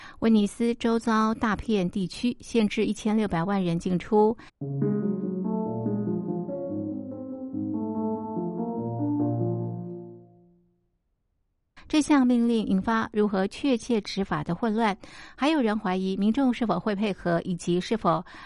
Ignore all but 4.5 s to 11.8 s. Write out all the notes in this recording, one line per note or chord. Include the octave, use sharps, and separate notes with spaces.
C#3
G#3
F#3
F#3
A3
A#2
G#3
F3
F3
C#4
G#2
C4
C4
C4
G#2
A3
A3
A3
F3
A#3
A#2
D4
A#2
F3